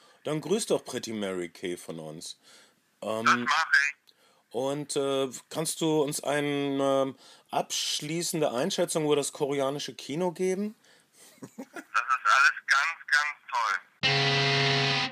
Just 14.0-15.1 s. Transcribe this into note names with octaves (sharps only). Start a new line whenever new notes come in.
C#3 B3 C4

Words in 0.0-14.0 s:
Dann grüß doch Pretty Mary Kay von uns. Das mache ich. Und äh, kannst du uns eine ähm, abschließende Einschätzung über das koreanische Kino geben? Das ist alles ganz, ganz